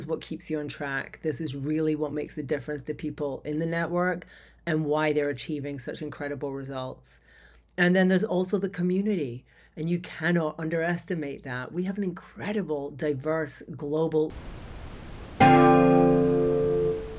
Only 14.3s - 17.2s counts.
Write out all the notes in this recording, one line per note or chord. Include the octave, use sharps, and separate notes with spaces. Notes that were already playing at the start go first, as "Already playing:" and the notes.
D3 F3 C4